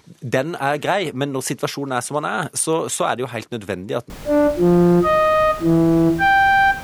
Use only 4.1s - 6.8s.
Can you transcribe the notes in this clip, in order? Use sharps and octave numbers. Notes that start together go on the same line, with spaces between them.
D4
F3
D#5
E3
G5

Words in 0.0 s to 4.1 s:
den er grei. Men når situasjonen er som den er, så, så er det jo helt nødvendig at